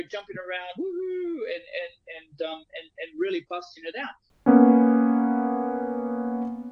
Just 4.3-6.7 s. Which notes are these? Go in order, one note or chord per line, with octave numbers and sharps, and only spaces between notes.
A#3 B3 C#4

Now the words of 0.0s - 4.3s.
jumping around, woohoo, and and and um, and and really busting it out.